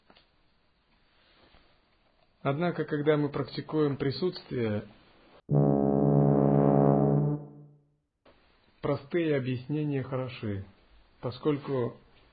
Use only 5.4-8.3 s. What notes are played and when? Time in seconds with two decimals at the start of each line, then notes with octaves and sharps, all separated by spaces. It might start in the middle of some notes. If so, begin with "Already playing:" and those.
5.51 C#2 D3